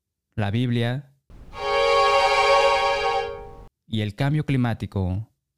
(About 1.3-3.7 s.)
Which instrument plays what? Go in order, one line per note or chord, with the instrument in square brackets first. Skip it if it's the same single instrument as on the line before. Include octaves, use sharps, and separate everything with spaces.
[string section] G#4 A#4 C#5 G5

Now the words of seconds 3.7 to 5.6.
y el cambio climático